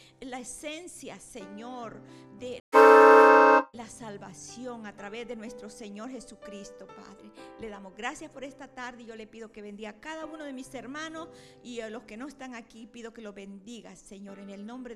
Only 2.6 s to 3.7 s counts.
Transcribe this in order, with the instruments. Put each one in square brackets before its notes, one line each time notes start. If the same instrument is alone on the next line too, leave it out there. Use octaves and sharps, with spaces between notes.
[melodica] C#4 D#4 C5 [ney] A4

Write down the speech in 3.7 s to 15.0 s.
la salvación a través de nuestro Señor Jesucristo, Padre. Le damos gracias por esta tarde y yo le pido que bendiga a cada uno de mis hermanos y a los que no están aquí, pido que lo bendiga, Señor, en el nombre